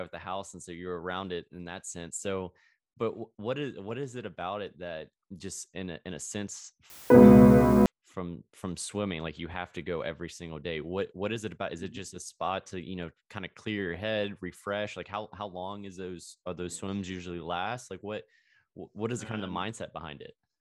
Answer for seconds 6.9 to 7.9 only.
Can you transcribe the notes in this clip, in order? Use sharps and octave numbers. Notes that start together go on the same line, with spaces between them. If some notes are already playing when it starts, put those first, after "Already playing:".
C#2 B2 B4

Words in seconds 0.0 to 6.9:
with the house and so you're around it in that sense so but what is what is it about it that just in a, in a sense